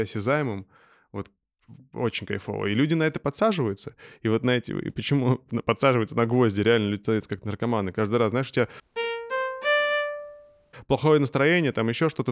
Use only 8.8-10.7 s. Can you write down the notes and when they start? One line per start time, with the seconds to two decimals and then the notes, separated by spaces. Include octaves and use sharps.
8.97 A#4
9.30 C5
9.64 D5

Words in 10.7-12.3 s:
плохое настроение, там еще что-то,